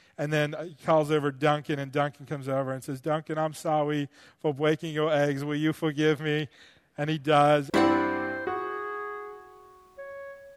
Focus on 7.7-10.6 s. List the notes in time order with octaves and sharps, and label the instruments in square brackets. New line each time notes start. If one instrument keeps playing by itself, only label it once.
[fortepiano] G2 C4 [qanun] E4 D5 F#5 [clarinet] C5
[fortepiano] F#4 [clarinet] G#4
[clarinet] C#5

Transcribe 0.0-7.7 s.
And then uh, he calls over Duncan, and Duncan comes over and says, Duncan, I'm sorry for breaking your eggs. Will you forgive me? And he does.